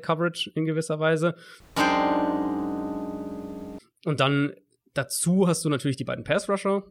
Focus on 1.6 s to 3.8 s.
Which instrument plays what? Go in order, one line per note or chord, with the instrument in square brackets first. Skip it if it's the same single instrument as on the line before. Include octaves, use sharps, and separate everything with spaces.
[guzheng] F#2 G#3 D4 D#4 C5 G5